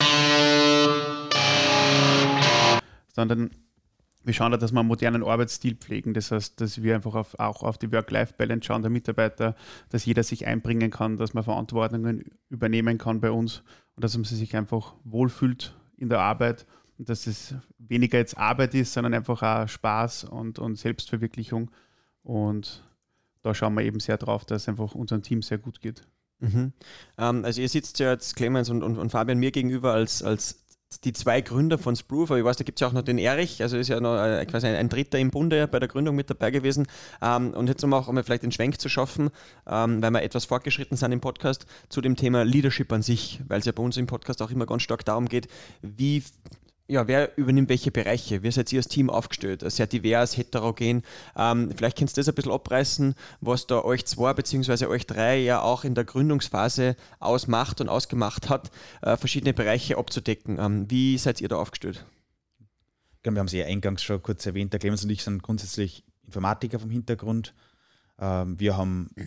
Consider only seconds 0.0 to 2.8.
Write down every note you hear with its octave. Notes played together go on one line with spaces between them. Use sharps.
D3
C#3 D5
A#2 G3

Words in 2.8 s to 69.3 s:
sondern wir schauen da, dass wir einen modernen Arbeitsstil pflegen. Das heißt, dass wir einfach auf, auch auf die Work-Life-Balance schauen der Mitarbeiter, dass jeder sich einbringen kann, dass man Verantwortungen übernehmen kann bei uns und dass man sich einfach wohlfühlt in der Arbeit und dass es weniger jetzt Arbeit ist, sondern einfach auch Spaß und, und Selbstverwirklichung. Und da schauen wir eben sehr drauf, dass es einfach unserem Team sehr gut geht. Mhm. Ähm, also ihr sitzt ja jetzt, Clemens und, und, und Fabian, mir gegenüber als, als die zwei Gründer von Sproof, aber ich weiß, da gibt es ja auch noch den Erich, also ist ja noch äh, quasi ein, ein, Dritter im Bunde bei der Gründung mit dabei gewesen. Ähm, und jetzt um auch um vielleicht den Schwenk zu schaffen, ähm, weil wir etwas fortgeschritten sind im Podcast, zu dem Thema Leadership an sich, weil es ja bei uns im Podcast auch immer ganz stark darum geht, wie ja, wer übernimmt welche Bereiche? Wie seid ihr als Team aufgestellt? Sehr divers, heterogen. Ähm, vielleicht kannst du das ein bisschen abreißen, was da euch zwei bzw. euch drei ja auch in der Gründungsphase ausmacht und ausgemacht hat, äh, verschiedene Bereiche abzudecken. Ähm, wie seid ihr da aufgestellt? wir haben es ja eingangs schon kurz erwähnt, der Clemens und ich sind grundsätzlich Informatiker vom Hintergrund. Ähm, wir haben,